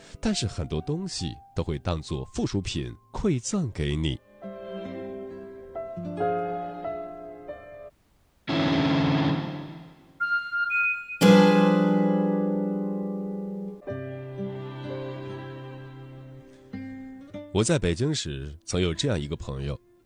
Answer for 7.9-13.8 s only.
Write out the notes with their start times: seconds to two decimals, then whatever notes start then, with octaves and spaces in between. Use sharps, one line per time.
8.49 D3 E3 F#3 C4 C#4 E4
10.20 F6
10.70 D#7
11.21 F3 G3 D4 G#4 B4 C5